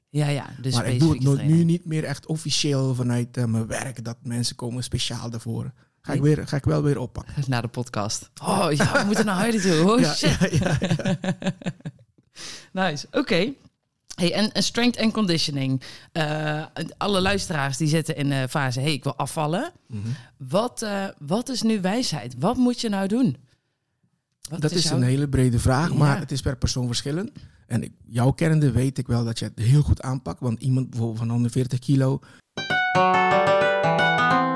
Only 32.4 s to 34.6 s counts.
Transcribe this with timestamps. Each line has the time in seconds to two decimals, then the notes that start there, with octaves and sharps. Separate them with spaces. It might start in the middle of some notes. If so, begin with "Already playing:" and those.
32.57 G5
32.70 F#5
32.95 F#3
33.14 A4
33.31 G3
33.47 G3
33.61 B4
33.83 E3
33.99 F#5
34.18 B3
34.30 C4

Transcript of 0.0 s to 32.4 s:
ja, ja. Dus maar ik doe het nu niet meer echt officieel vanuit mijn werk, dat mensen komen speciaal daarvoor. Ga ik, weer, ga ik wel weer oppakken. Na de podcast. Oh ja, we moeten naar huilen toe. Oh shit. ja, ja, ja. Nice. Oké. Hey, en, en strength and conditioning. Eh, alle luisteraars die zitten in de fase, hey, ik wil afvallen. Mhm. Wat, eh, wat is nu wijsheid? Wat moet je nou doen? Wat Dat is jouw- een hele brede vraag, Ja. maar het is per persoon verschillend. En ik, jouw kennende weet ik wel dat je het heel goed aanpakt. Want iemand bijvoorbeeld van 140 kilo